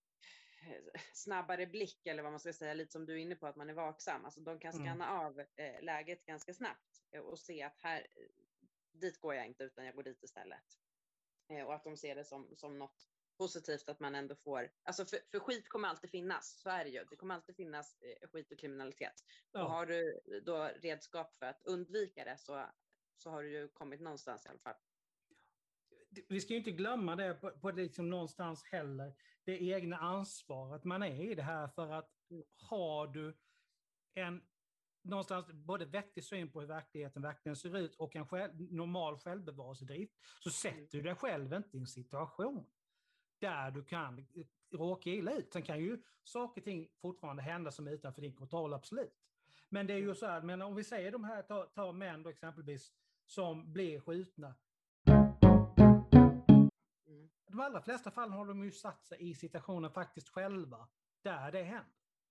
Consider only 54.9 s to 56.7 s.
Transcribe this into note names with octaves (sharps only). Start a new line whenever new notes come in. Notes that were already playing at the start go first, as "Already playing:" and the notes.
C#2 C#3 G#3
G#1 G#2 F#3
C#2 B2 G#3
E2 C#3 G#3 B3
C#3 G#3 C#4